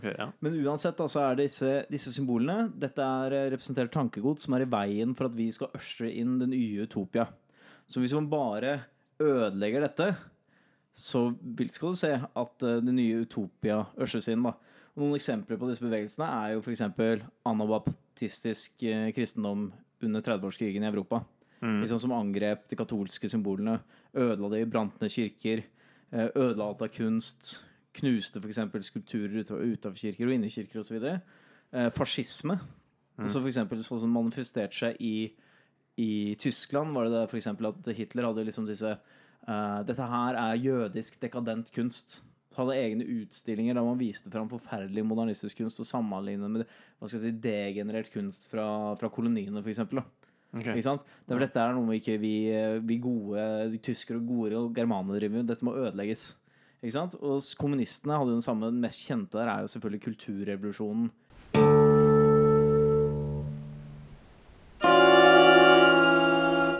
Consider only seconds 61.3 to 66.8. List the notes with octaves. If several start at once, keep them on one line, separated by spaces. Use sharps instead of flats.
D2 A4
E3 C#4 F4 F#4 D5 F6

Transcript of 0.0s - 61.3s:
okay, ja. Men uansett da, så er disse, disse symbolene Dette er eh, representerer tankegods som er i veien for at vi skal ushe inn den nye utopia. Så hvis man bare ødelegger dette, så vil, skal du se at eh, den nye utopia ushes inn. da Og Noen eksempler på disse bevegelsene er jo f.eks. anabaptistisk eh, kristendom under 30-årskrigen i Europa. Liksom som angrep de katolske symbolene, ødela de, brant ned kirker, eh, ødela alt av kunst, knuste f.eks. skulpturer utenfor kirker og inni kirker osv. Eh, fascisme, så for eksempel sånn som manifesterte seg i, i Tyskland, var det det eksempel at Hitler hadde liksom disse eh, Dette her er jødisk dekadent kunst. Hadde egne utstillinger der man viste fram forferdelig modernistisk kunst og sammenlignet med hva skal jeg si, degenerert kunst fra, fra koloniene, for eksempel, da. Ok. Ikke sant? Det er, dette er noe ikke vi, vi gode de tyskere og gode germanere driver med. Dette må ødelegges. Og kommunistene hadde jo den samme Den mest kjente der er jo selvfølgelig kulturrevolusjonen